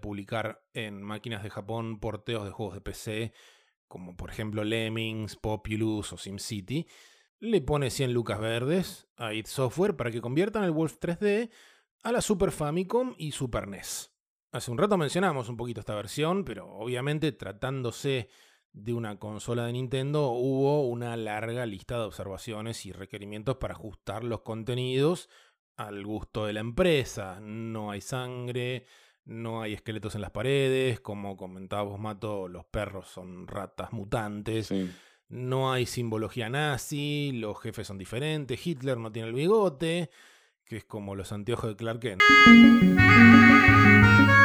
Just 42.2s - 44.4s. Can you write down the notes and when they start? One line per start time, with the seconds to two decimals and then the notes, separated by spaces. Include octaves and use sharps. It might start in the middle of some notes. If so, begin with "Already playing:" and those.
Already playing: G#4
42.29 C#4
42.46 A#3
42.64 C#4
42.81 F#3
42.98 G#2 F#4
43.09 G#4
43.16 A#3 F#4
43.31 C#4 G#4
43.42 F#4
43.50 C#4 G#4
43.63 G#2 F#4
43.74 G#4
43.84 G#3 F#4
44.02 G#2 A#4
44.19 C#4
44.28 C#5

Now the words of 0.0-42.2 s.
publicar en máquinas de Japón porteos de juegos de PC, como por ejemplo Lemmings, Populous o SimCity, le pone 100 lucas verdes a id Software para que conviertan el Wolf 3D a la Super Famicom y Super NES. Hace un rato mencionamos un poquito esta versión, pero obviamente tratándose de una consola de Nintendo hubo una larga lista de observaciones y requerimientos para ajustar los contenidos al gusto de la empresa. No hay sangre, no hay esqueletos en las paredes, como comentábamos Mato, los perros son ratas mutantes. No hay simbología nazi, los jefes son diferentes, Hitler no tiene el bigote, que es como los anteojos de Clark Kent,